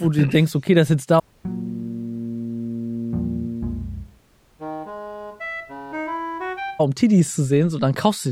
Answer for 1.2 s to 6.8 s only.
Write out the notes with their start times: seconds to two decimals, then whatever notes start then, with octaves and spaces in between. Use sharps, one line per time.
1.45 A#2 F#3
3.13 E2 F3 G3
3.62 B1 F2 G#3
4.60 D#3
4.86 G#3
5.40 E5
5.69 C#3
5.92 D#4
6.07 E4
6.40 F#4
6.57 G5